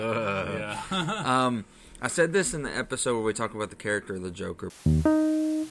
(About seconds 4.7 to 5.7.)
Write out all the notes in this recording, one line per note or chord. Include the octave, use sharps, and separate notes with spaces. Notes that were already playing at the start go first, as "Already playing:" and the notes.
D#2
D#4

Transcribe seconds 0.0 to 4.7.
"Ugh." yeah. um, I said this in the episode where we talk about the character of the Joker,